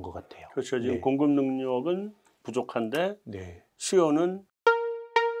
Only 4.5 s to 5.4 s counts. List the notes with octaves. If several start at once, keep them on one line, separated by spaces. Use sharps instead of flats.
A#4
A#4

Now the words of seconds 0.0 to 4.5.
것 같아요. 그렇죠. 지금 네. 공급 능력은 부족한데 네, 수요는